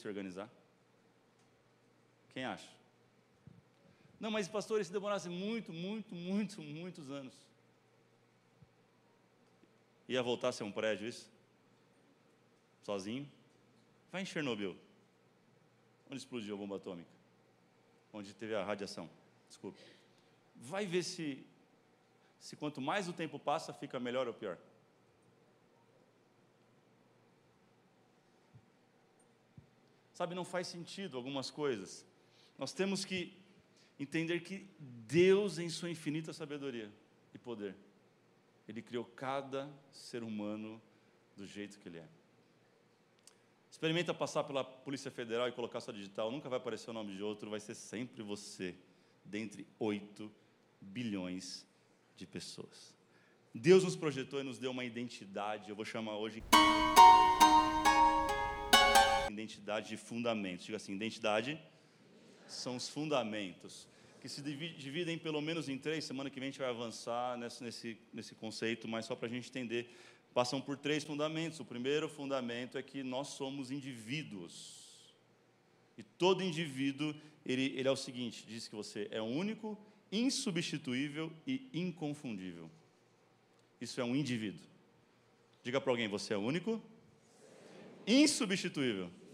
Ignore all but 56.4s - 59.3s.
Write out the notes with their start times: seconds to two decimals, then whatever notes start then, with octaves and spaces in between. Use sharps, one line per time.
56.53 D#4 B5 C#6
56.96 F#4 A#5 C6
57.40 D#4 A#5 C6
57.85 C#5 G#5 A#5
58.29 G#4
58.73 C#5 F#5 G#5
58.95 G5 A5